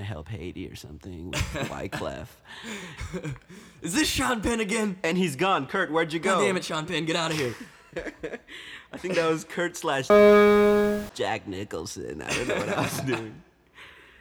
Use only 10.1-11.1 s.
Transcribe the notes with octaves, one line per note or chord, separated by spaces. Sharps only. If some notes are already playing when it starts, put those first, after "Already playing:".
Already playing: G#3